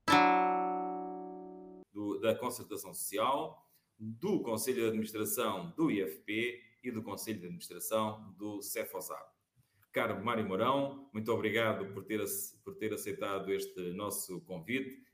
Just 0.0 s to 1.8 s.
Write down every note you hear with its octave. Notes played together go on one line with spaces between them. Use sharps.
F#3 D4 E4